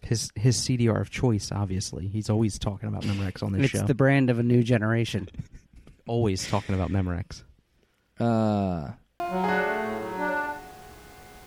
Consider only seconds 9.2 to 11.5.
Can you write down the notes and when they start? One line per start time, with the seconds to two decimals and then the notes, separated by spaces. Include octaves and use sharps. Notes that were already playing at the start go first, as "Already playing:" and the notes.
Already playing: F4
9.31 F#3
9.44 G#4
9.48 D4 F#4
9.66 A3
9.83 A2
10.00 F#3
10.18 D4